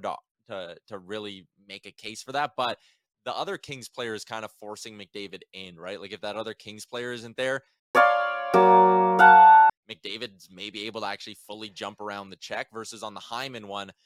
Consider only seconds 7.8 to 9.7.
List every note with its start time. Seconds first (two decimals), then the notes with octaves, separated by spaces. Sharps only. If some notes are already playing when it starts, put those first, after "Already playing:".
7.95 C#5 D5 F5 C6
8.54 F#3 A#3 D6
9.19 F5 F#5 A5